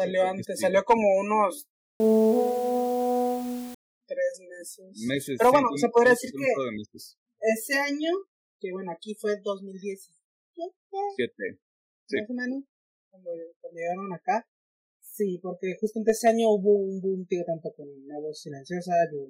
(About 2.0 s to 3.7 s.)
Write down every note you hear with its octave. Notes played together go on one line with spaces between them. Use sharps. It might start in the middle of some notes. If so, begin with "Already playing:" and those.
Already playing: A3
B3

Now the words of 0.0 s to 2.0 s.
Salió antes, sí. salió como unos